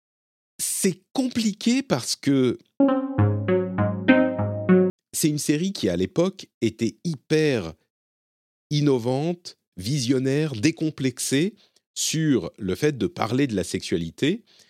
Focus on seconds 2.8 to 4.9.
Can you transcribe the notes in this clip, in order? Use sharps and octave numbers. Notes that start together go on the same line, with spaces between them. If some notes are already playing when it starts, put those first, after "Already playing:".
Already playing: C#4
C4
G#2
F#3
G#2
C4 D#4
G#2
F#3